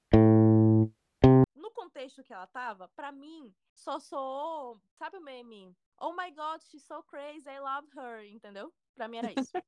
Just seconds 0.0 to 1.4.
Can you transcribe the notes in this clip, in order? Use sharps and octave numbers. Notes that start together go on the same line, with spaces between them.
A2
C3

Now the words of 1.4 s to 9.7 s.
No contexto que ela tava, para mim, só soou. Sabe o meme? Oh my god, she's so crazy, I love her, entendeu? Pra mim era isso